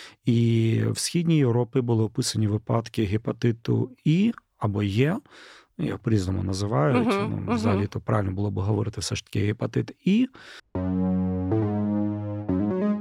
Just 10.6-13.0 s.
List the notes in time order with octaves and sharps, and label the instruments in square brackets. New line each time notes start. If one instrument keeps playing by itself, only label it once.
[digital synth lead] F#2
A2
G#2
F#2
G#2
F#3
G#3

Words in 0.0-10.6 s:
і в Східній Європі були описані випадки гепатиту І або Є, його по-різному називають. Uh-huh, ну, Взагалі то правильно було б говорити все ж таки гепатит І,